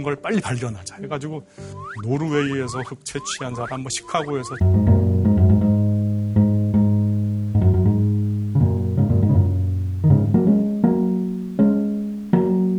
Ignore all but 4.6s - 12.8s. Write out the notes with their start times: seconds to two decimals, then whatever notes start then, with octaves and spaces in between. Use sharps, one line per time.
4.61 F#2
4.74 G#2
4.87 F#2 A#2
5.25 G#2
5.37 F#2
5.50 G#2
5.61 G#2
6.36 G#2
6.74 G#2
7.55 G#2
7.61 F#2
7.74 F#2
7.85 G#2
8.55 C#3
8.60 F#2 A#2
8.97 G#2 C#3
9.10 F#2 A#2
9.22 G#2
9.29 C#3
9.34 F#2 A#2
10.04 D#3
10.10 G#2 C#3
10.34 F#3 A#3
10.47 G#3 C#4
10.84 F#3 A#3
11.59 G#3 C#4
12.33 F#3 A#3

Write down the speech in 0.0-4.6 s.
걸 빨리 발견하자 해가지고 노르웨이에서 흙 채취한 사람, 뭐 시카고에서